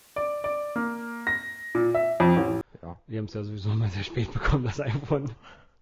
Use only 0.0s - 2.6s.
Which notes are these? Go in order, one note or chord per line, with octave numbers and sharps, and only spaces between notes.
D5
D5
A#3
A#6
A#2
E5
F2
A1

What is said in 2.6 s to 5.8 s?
Ja. Die haben es ja sowieso mal sehr spät bekommen, das iPhone.